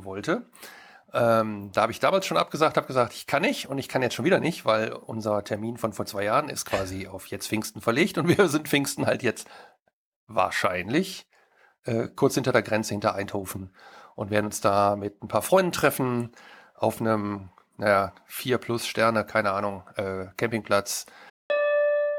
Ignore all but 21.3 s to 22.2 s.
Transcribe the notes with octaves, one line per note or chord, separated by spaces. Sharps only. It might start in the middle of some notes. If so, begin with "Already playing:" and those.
D5